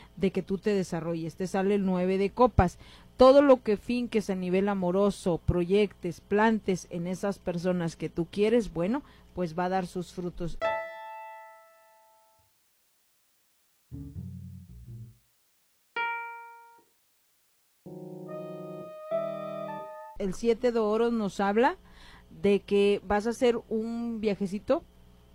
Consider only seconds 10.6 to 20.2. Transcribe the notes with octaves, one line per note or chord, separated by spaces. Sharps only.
E5 A5
D#1 B1 D3 C#4
F#2 C3 F3 F#3
A#1
G#1 A#2
A#4
D#3 F3 F#3
D#5
D#3 G3 E5 D6
A5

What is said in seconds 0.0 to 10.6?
de que tú te desarrolles. Te sale el 9 de copas. Todo lo que finques a nivel amoroso, proyectes, plantes en esas personas que tú quieres, bueno, pues va a dar sus frutos.